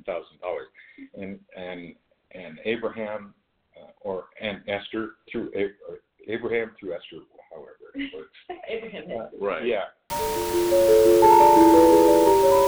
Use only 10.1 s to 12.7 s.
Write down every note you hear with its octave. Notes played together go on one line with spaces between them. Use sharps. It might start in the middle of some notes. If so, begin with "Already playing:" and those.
Already playing: D5 A#5
A4
F4
F4
C#5
A4
F4
G#4 A5
A#5
D5 A5
E4
B4
G#4
D5
G4 A#5
C#5
B5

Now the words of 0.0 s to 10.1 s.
thousand dollars, and and and Abraham uh, or and Esther through A- or Abraham through Esther, however it works. Abraham Uh, Right. Yeah,